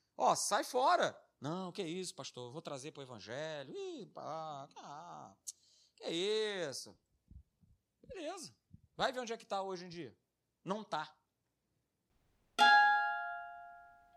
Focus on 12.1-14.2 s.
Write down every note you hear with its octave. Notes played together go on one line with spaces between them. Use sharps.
F5 G#5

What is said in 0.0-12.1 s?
Ó, sai fora. Não, que isso, pastor, vou trazer para o evangelho. Ih, pá, ah, que isso. Beleza. Vai ver onde é que está hoje em dia. Não está.